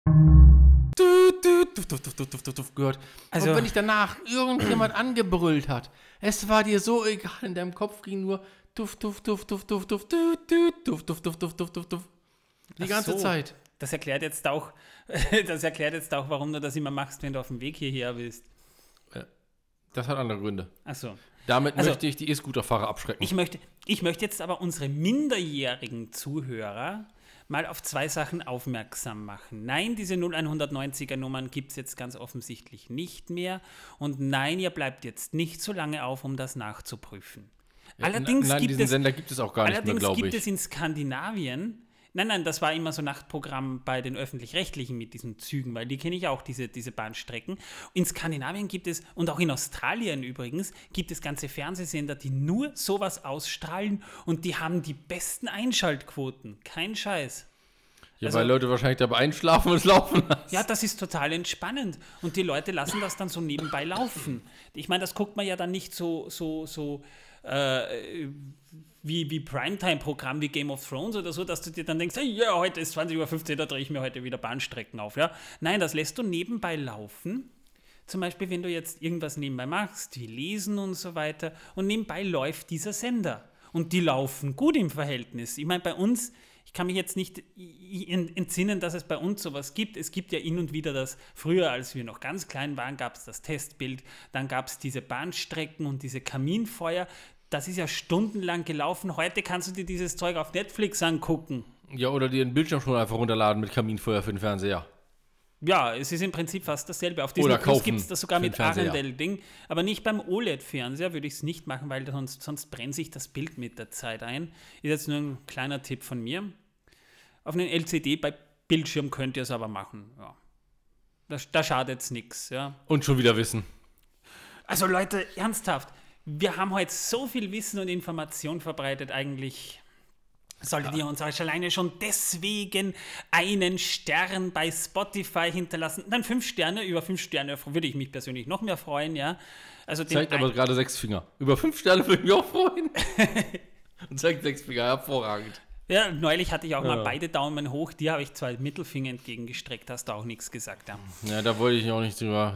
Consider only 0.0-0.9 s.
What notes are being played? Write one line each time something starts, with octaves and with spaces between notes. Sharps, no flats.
D#3
C2